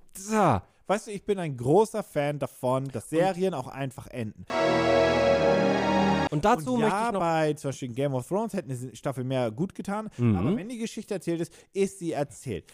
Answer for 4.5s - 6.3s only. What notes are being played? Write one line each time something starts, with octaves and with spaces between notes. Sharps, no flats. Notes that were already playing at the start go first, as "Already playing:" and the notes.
Already playing: E2 B2 A#3 E4 C#5 E5
G#5
E2 D#3 G3 C#4
A#5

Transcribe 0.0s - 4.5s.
ja, Weißt du, ich bin ein großer Fan davon, dass Serien auch einfach enden.